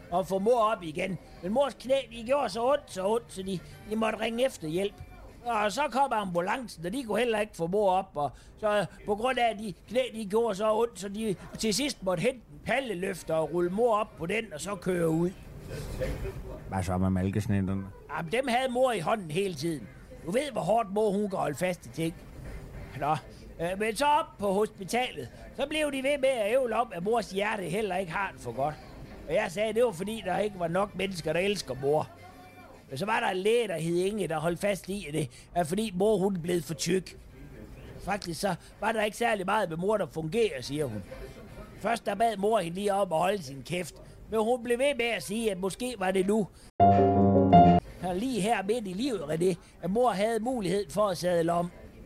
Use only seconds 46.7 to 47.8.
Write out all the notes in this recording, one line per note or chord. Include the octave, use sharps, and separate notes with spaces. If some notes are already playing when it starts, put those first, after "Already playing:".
G2 F5
G3 C#4
G2
G3 C#4
F2 F5